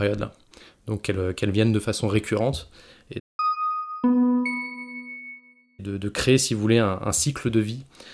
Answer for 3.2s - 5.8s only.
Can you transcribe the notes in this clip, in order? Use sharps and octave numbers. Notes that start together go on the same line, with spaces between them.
D#6
B3
C#7